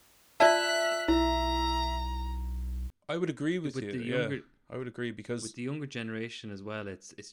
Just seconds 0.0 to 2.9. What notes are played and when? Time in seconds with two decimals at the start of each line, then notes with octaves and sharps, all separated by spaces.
0.40 F4 D5 E5 A5 F#6 B6
1.08 B1 E4 A#5